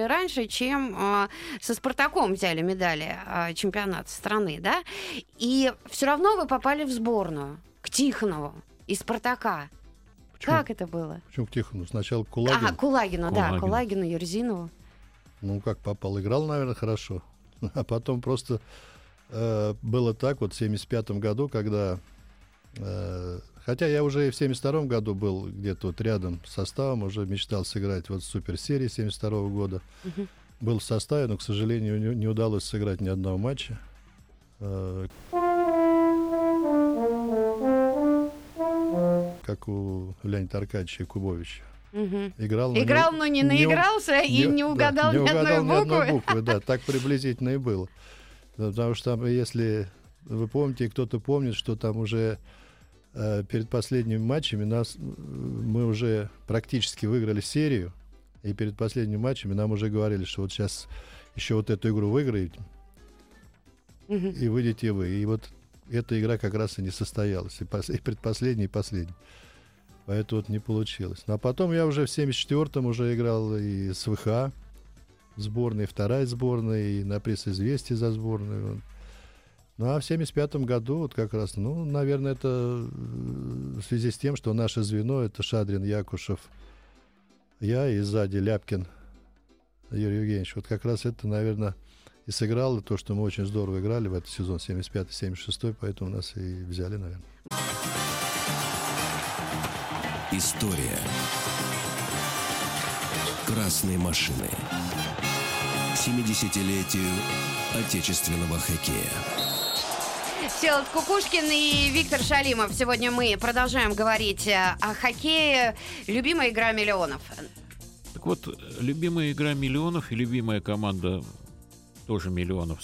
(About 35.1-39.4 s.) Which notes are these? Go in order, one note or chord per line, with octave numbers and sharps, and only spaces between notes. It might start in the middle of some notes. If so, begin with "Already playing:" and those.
F4
E4
E4
D4
A#3
A3
C4
D4
E4
F3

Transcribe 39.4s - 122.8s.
как у Леонида Аркадьевича Кубовича. Угу. Играл, но Играл, не, но не наигрался не, и не угадал, да, ни, одной буквы. ни одной буквы. Да, так приблизительно и было. Потому что там, если вы помните, кто-то помнит, что там уже перед последними матчами нас, мы уже практически выиграли серию, и перед последними матчами нам уже говорили, что вот сейчас еще вот эту игру выиграете, угу. и выйдете вы. И вот эта игра как раз и не состоялась, и, пос, и предпоследняя, и последняя. Поэтому вот не получилось. Ну, а потом я уже в 74-м уже играл и с ВХ, сборной, вторая сборная, и на пресс известие за сборную. Ну а в 75 году вот как раз, ну, наверное, это э, в связи с тем, что наше звено это Шадрин, Якушев, я и сзади Ляпкин Юрий Евгеньевич. Вот как раз это, наверное, и сыграло то, что мы очень здорово играли в этот сезон 75-76, поэтому нас и взяли, наверное. История красной машины. 70-летию отечественного хоккея. Всеволод Кукушкин и Виктор Шалимов. Сегодня мы продолжаем говорить э, о хоккее. Любимая игра миллионов. Так вот, любимая игра миллионов и любимая команда тоже миллионов